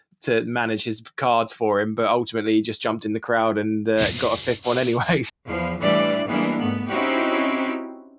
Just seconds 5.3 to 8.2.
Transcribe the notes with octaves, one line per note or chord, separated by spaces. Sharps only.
E2 F3
A2 E3 G3 D4 D5
E3 G3 G#3 A#3 B3 D4
G#2 A3 B3
C4 C#4 D#4 E4 F#4 G4